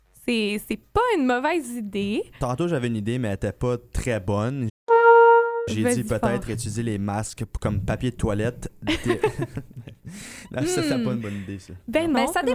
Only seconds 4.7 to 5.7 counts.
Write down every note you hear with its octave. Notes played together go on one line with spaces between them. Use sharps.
A#4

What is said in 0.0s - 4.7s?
C'est c'est pas une mauvaise idée. Tantôt, j'avais une idée, mais elle était pas très bonne.